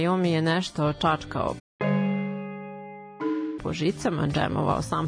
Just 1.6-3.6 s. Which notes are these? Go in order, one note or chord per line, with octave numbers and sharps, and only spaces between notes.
D3 G3 G#4 C#5 D#5
D4 D#4 A4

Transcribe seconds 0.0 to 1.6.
Iommi je nešto čačkao